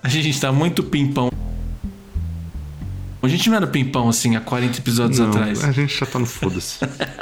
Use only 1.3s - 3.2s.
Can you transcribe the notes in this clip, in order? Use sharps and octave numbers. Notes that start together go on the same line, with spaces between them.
E1
G3
E2
D2
F#1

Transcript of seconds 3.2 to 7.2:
A gente não era pimpão assim há 40 episódios Não, atrás. a gente já tá no foda-se.